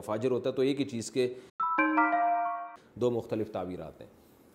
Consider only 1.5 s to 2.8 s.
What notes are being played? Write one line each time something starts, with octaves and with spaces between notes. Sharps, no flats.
B5 E6
D#4 C#5 C6 G6 D7
F5 A#5 D6 F6 B6
F5
C#6